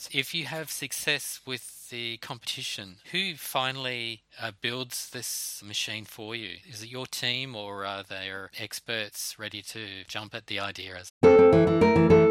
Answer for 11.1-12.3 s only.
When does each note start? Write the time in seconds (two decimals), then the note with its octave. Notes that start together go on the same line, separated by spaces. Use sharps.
11.23 C4 A4
11.39 C4
11.53 E3
11.67 E3
11.81 A3 A#4
11.96 E3
12.10 E3 A4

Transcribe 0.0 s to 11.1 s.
If you have success with the competition, who finally uh, builds this machine for you? Is it your team or are there experts ready to jump at the idea, as